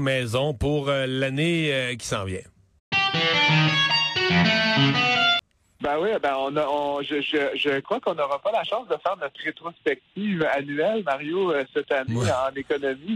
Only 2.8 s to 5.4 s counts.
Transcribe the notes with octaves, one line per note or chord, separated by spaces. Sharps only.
G4
E3
D4
D#3
C#5
A#5
F#4
F2
A3
C#3
B3
F5